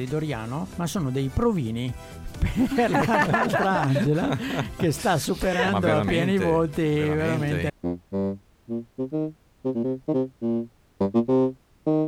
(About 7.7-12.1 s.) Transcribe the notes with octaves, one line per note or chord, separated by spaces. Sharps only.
F2
G2
A#2
C3
D#3
C3
A#2
C3
D#3
C3
A#2
G2
A#2
C3
D#3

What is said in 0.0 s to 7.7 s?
di Doriano, ma sono dei provini per la nostra Angela che sta superando a pieni voti veramente